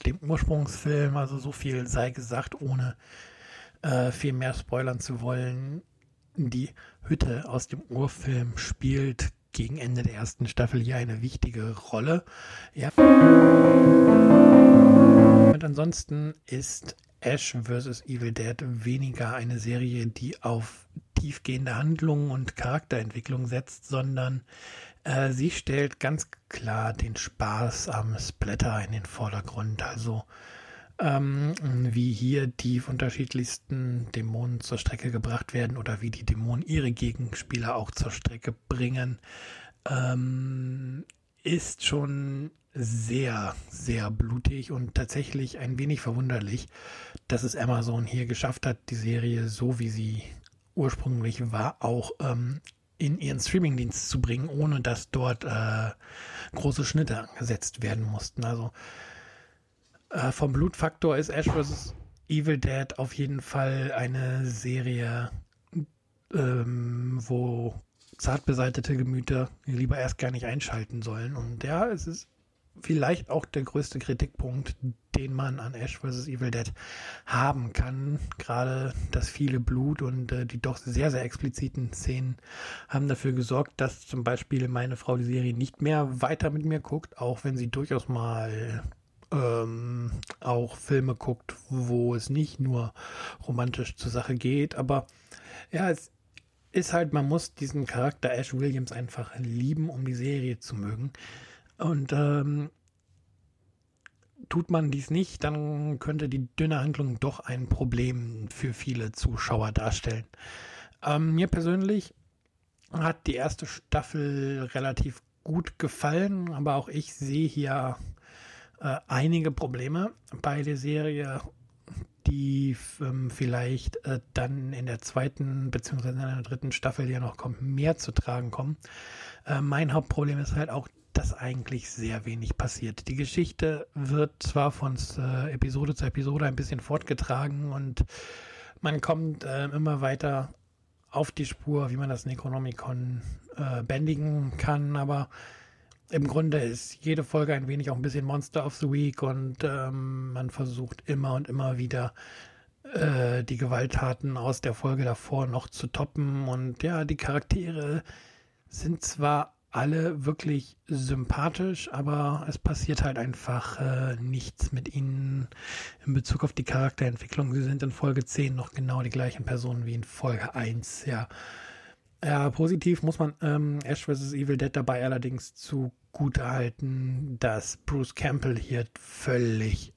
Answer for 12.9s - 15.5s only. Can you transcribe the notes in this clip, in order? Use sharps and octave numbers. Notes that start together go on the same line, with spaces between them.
C4 C#4 D#4
E3
C4
C4
E3
A3
E3 C4 D4
C4
A2
E3 C#4
A2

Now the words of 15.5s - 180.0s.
und ansonsten ist Ash vs. Evil Dead weniger eine Serie, die auf tiefgehende Handlungen und Charakterentwicklung setzt, sondern äh, sie stellt ganz klar den Spaß am Splatter in den Vordergrund. Also ähm, wie hier die unterschiedlichsten Dämonen zur Strecke gebracht werden oder wie die Dämonen ihre Gegenspieler auch zur Strecke bringen, ähm, ist schon sehr, sehr blutig und tatsächlich ein wenig verwunderlich, dass es Amazon hier geschafft hat, die Serie so wie sie ursprünglich war, auch ähm, in ihren Streamingdienst zu bringen, ohne dass dort äh, große Schnitte angesetzt werden mussten. Also äh, vom Blutfaktor ist Ash vs. Evil Dead auf jeden Fall eine Serie, ähm, wo zart beseitete Gemüter lieber erst gar nicht einschalten sollen. Und ja, es ist vielleicht auch der größte Kritikpunkt, den man an Ash vs. Evil Dead haben kann. Gerade das viele Blut und äh, die doch sehr, sehr expliziten Szenen haben dafür gesorgt, dass zum Beispiel meine Frau die Serie nicht mehr weiter mit mir guckt, auch wenn sie durchaus mal ähm, auch Filme guckt, wo es nicht nur romantisch zur Sache geht, aber ja, es ist halt, man muss diesen Charakter Ash Williams einfach lieben, um die Serie zu mögen. Und ähm, tut man dies nicht, dann könnte die dünne Handlung doch ein Problem für viele Zuschauer darstellen. Ähm, mir persönlich hat die erste Staffel relativ gut gefallen, aber auch ich sehe hier äh, einige Probleme bei der Serie, die ähm, vielleicht äh, dann in der zweiten beziehungsweise in der dritten Staffel ja noch kommt, mehr zu tragen kommen. Äh, mein Hauptproblem ist halt auch dass eigentlich sehr wenig passiert. Die Geschichte wird zwar von äh, Episode zu Episode ein bisschen fortgetragen und man kommt äh, immer weiter auf die Spur, wie man das Necronomicon äh, bändigen kann, aber im Grunde ist jede Folge ein wenig auch ein bisschen Monster of the Week und ähm, man versucht immer und immer wieder äh, die Gewalttaten aus der Folge davor noch zu toppen und ja, die Charaktere sind zwar alle wirklich sympathisch, aber es passiert halt einfach äh, nichts mit ihnen in Bezug auf die Charakterentwicklung. Sie sind in Folge 10 noch genau die gleichen Personen wie in Folge 1, ja. Ja, positiv muss man ähm, Ash vs. Evil Dead dabei allerdings zugute halten, dass Bruce Campbell hier völlig